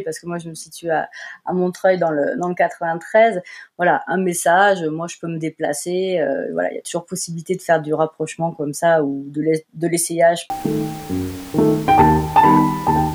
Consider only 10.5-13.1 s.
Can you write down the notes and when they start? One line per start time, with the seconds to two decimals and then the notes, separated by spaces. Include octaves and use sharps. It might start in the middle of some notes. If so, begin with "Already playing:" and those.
Already playing: G5
10.64 D#3 A3
11.09 F#2
11.54 D#3 A3
11.88 G5
11.98 D#2 A5
12.36 A5
12.43 D#3 G3 B3 B5
12.87 D#2 A5
12.96 G5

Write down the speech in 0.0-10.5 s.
parce que moi je me situe à, Montreuil dans le dans le 93. Voilà, un message, moi je peux me déplacer. Euh, voilà, il y a toujours possibilité de faire du rapprochement comme ça ou de l'essayage